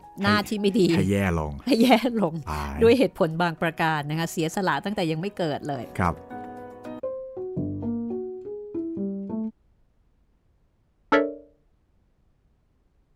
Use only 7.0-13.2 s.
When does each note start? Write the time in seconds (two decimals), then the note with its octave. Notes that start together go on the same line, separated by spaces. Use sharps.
7.03 C5
7.37 F#4
7.57 G1
7.82 A#3
8.10 F#4
8.45 G#4
8.74 E4
8.97 G3
9.29 A3
11.12 D4 A4 A#4 C#5 D5 E5